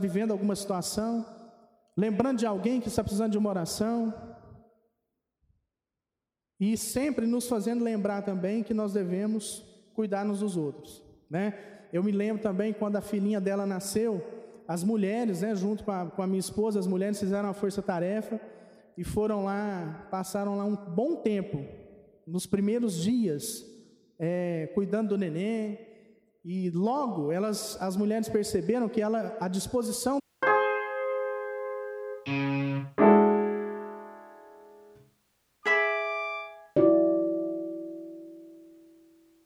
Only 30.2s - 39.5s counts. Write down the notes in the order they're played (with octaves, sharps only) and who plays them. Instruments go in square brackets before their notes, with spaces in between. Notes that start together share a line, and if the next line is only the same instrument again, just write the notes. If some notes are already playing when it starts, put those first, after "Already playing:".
[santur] G#4 C5
[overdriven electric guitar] C#3
[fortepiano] G#3 D4 E4 F#4 A4
[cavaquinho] G#4 E5 B5 [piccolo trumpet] D6
[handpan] E4 F#4 D5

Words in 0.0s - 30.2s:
vivendo alguma situação, lembrando de alguém que está precisando de uma oração, e sempre nos fazendo lembrar também que nós devemos cuidar uns dos outros, né? Eu me lembro também quando a filhinha dela nasceu, as mulheres, né, junto com a, com a minha esposa, as mulheres fizeram uma força-tarefa e foram lá, passaram lá um bom tempo, nos primeiros dias, é, cuidando do neném. E logo elas, as mulheres perceberam que ela, a disposição